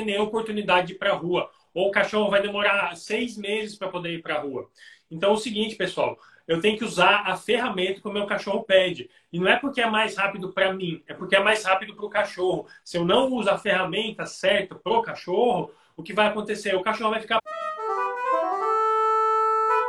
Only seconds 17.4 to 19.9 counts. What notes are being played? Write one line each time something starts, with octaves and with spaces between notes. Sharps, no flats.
D#5
E5
D#5
A4
G4
B4
B4
C5
E4
F#4
G4
A4
B4